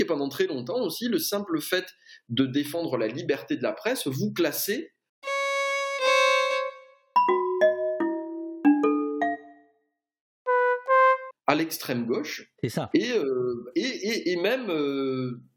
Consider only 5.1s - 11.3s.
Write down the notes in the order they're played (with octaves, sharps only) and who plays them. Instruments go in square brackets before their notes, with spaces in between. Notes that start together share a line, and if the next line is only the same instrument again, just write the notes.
[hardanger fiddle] C#5
C5 C#5
[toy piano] B5
F#4
D#5
E4
D4
A4
F5
[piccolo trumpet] B4
C5